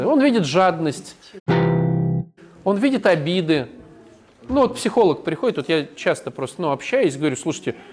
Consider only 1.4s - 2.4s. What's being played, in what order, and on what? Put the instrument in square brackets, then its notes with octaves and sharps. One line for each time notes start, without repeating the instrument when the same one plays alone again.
[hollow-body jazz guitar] C2 E3 F4 G4 B4 A#5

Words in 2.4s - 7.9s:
он видит обиды. Ну вот психолог приходит, вот я часто просто ну, общаюсь, говорю, слушайте,